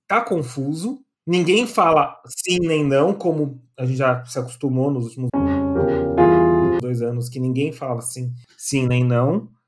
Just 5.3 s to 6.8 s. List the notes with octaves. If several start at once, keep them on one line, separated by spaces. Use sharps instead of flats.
F2 C#3 G3 C#4
E2 C#3 F3 G4 A#4
E2 E3 G3 F4 G#4
C3 F3